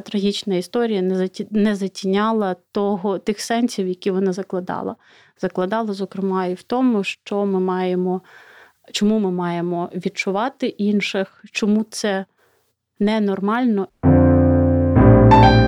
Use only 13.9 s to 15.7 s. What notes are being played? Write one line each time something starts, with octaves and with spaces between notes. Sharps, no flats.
F2 D3 F3 C4
A#1 A2 G3 C4
A5
G5